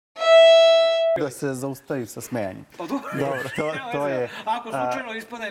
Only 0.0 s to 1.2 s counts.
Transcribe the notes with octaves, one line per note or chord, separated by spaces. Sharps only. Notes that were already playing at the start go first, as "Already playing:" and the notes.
E5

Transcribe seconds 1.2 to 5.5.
da se zaustavim sa smejanjem. Dobro, Dobro, to, to je... Ako a, slučajno ispane